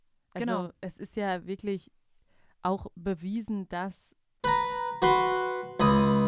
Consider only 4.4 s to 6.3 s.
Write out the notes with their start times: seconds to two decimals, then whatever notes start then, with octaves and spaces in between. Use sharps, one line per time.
4.44 B4 A#5
5.02 F#4 B4 C6
5.80 C#2 B5 D#6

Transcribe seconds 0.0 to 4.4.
Also genau. es ist ja wirklich auch bewiesen, dass